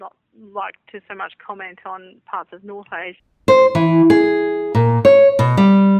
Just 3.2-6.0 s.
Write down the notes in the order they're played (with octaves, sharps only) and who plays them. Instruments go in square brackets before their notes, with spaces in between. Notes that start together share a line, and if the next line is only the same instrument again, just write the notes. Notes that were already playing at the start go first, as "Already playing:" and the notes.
[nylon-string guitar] C5
E3
G#4
A#2
C#5
B2
G3